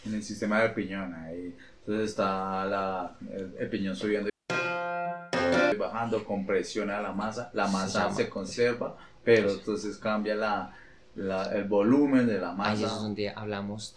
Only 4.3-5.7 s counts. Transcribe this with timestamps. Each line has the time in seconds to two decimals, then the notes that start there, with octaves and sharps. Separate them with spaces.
4.50 F3
5.33 F2
5.52 F3 D4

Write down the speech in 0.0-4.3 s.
En el sistema del piñón, ahí. Entonces está la, el, piñón subiendo